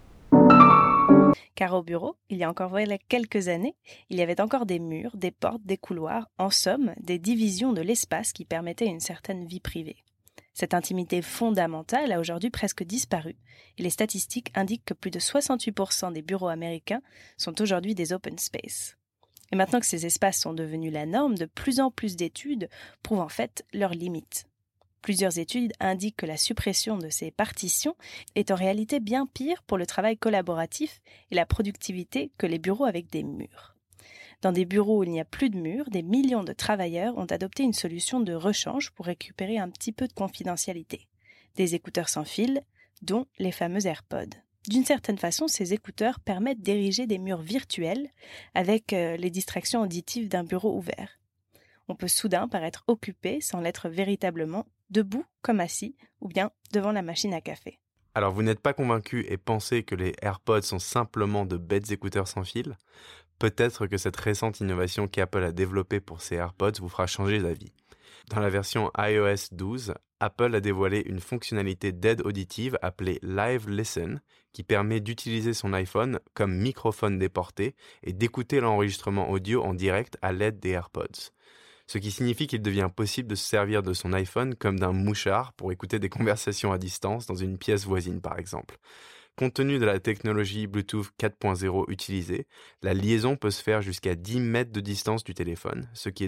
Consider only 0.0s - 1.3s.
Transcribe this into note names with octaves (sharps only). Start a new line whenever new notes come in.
D3 F#3 B3 D4
E6
D6
C#6
D3 G3 C#4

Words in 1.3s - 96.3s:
Car au bureau, il y a encore quelques années, il y avait encore des murs, des portes, des couloirs, en somme, des divisions de l'espace qui permettaient une certaine vie privée. Cette intimité fondamentale a aujourd'hui presque disparu et les statistiques indiquent que plus de 68% des bureaux américains sont aujourd'hui des open space. Et maintenant que ces espaces sont devenus la norme, de plus en plus d'études prouvent en fait leurs limites. Plusieurs études indiquent que la suppression de ces partitions est en réalité bien pire pour le travail collaboratif et la productivité que les bureaux avec des murs. Dans des bureaux où il n'y a plus de murs, des millions de travailleurs ont adopté une solution de rechange pour récupérer un petit peu de confidentialité. Des écouteurs sans fil, dont les fameux AirPods. D'une certaine façon, ces écouteurs permettent d'ériger des murs virtuels avec euh, les distractions auditives d'un bureau ouvert. On peut soudain paraître occupé sans l'être véritablement, debout comme assis, ou bien devant la machine à café. Alors vous n'êtes pas convaincu et pensez que les AirPods sont simplement de bêtes écouteurs sans fil Peut-être que cette récente innovation qu'Apple a développée pour ses AirPods vous fera changer d'avis. Dans la version iOS 12, Apple a dévoilé une fonctionnalité d'aide auditive appelée Live Listen qui permet d'utiliser son iPhone comme microphone déporté et d'écouter l'enregistrement audio en direct à l'aide des AirPods ce qui signifie qu'il devient possible de se servir de son iPhone comme d'un mouchard pour écouter des conversations à distance dans une pièce voisine par exemple. Compte tenu de la technologie Bluetooth 4.0 utilisée, la liaison peut se faire jusqu'à 10 mètres de distance du téléphone, ce qui est